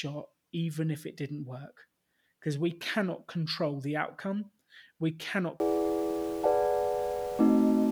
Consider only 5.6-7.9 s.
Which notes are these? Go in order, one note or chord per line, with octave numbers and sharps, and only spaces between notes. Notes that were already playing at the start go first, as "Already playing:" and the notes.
Already playing: E4 G#4 B4 D5 F#5
G#4 B4 D5 F#5 A5
A3 C4 D#4 F#4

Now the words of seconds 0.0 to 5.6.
shot, even if it didn't work. Because we cannot control the outcome we cannot